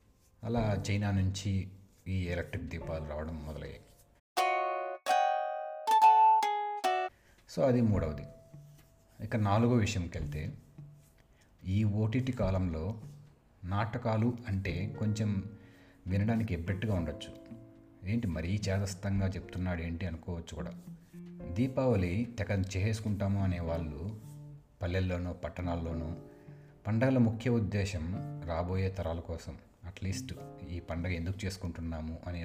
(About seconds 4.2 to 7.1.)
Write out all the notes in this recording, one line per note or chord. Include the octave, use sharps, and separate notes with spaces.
F4 F#4 C#5 D#5
C#5 D#5 F#5 G5
A4 A5
A4 F#5 A5
G#4
F#4 D5 E5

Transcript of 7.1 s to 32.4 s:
సో అది మూడవది. ఇక నాలుగో విషయంకి వెళ్తే ఈ ఓటీటీ కాలంలో నాటకాలు అంటే కొంచెం వినడానికి ఎబ్బెట్టుగా ఉండొచ్చు. ఏంటి మరీ చేదస్తంగా చెప్తున్నాడు ఏంటి అనుకోవచ్చు కూడా. దీపావళి తెగ చేసుకుంటాము అనే వాళ్ళు పల్లెల్లోనూ పట్టణాల్లోనూ పండగల ముఖ్య ఉద్దేశం రాబోయే తరాల కోసం అట్లీస్ట్ ఈ పండగ ఎందుకు చేసుకుంటున్నాము అనే